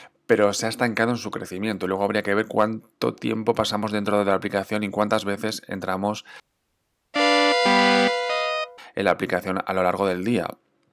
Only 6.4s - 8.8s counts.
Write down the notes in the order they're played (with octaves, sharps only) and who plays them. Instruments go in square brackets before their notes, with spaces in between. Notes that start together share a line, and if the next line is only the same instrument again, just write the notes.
[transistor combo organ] D4 [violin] B4 F5
[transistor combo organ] G3 B3
D#5